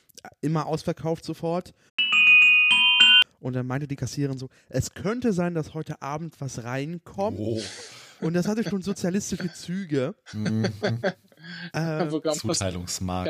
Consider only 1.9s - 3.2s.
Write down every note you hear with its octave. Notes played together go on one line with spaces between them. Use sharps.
E7 F#7
D#6 D#7 F7
D#7 F7
D#6 D#7 F7
B5 F7 G7
F#6 F7 G7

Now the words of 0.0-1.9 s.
immer ausverkauft sofort